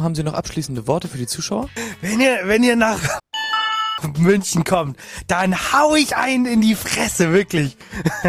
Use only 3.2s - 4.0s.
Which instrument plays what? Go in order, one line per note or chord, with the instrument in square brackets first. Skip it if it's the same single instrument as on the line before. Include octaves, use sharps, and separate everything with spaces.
[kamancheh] A5 [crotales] F#7
[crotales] E6
F#7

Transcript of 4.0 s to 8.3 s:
München kommt, dann hau ich einen in die Fresse, wirklich.